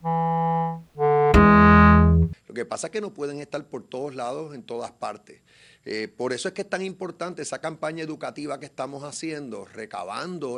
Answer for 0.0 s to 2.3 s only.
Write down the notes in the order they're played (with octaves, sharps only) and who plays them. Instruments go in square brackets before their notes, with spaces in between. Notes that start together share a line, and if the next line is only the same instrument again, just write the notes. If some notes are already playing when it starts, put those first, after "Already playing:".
[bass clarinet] E3
D3
[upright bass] E2 [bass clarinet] G#3